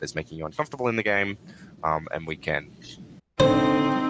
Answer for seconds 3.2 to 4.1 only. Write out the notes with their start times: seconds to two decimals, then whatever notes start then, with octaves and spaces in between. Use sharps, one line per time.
3.40 D3 C4 D#4 C5